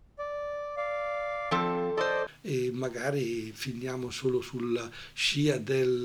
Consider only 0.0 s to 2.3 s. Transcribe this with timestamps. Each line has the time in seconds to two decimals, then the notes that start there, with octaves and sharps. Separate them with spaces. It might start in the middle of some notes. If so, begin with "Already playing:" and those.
0.19 D5
0.77 D5 F5
1.51 F3 C4 A4
1.97 A4 C5 D5 D#5 D6